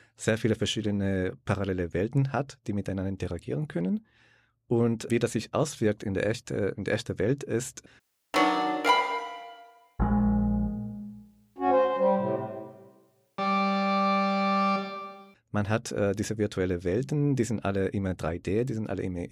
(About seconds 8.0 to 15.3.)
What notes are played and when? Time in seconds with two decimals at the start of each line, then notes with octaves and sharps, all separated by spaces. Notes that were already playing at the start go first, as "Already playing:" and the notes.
8.34 D#3 F#3 D4
8.84 A#4 F5 G5 B5
10.00 A#1 G#3
11.58 D2 C#4 F#4
11.71 C5
11.97 G3
12.16 A2 C3
13.38 G3 D5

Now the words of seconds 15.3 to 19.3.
man hat äh, diese virtuelle Welten, die sind alle immer 3D, die sind alle immer